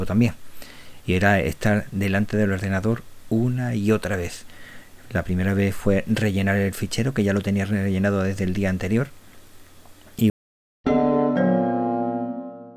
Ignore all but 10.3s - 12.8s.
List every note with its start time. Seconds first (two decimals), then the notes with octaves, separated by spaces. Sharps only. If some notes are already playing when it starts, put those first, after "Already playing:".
10.86 D3 B3 C4 G#4 D#5
11.36 A#2 F#3 C5 C#5